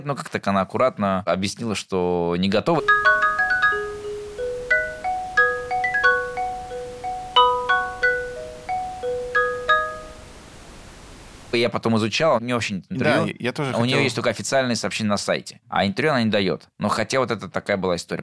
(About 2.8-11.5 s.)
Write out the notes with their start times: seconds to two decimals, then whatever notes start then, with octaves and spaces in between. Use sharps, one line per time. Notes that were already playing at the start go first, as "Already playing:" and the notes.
Already playing: G#4
2.88 D#6 G#6
3.05 D#5 C#6 F#6
3.22 D#6 G#6
3.39 F#5 G#6
3.50 F#6
3.62 D#6 G#6
3.72 G#4
4.04 G#4
4.38 B4
4.71 D#5 F#6 B6
5.04 F#5
5.37 B4 D#6 G#6
5.71 F#5
5.84 B6
5.94 G#6
6.03 B4 C#6 F#6
6.37 F#5
6.71 B4
7.04 F#5
7.36 B4 B5 D#6
7.69 F#5 C#6 F#6
8.02 B4 F#6 B6
8.36 D#5
8.69 F#5
9.03 B4
9.35 B4 D#6 G#6
9.68 D#5 D#6 G#6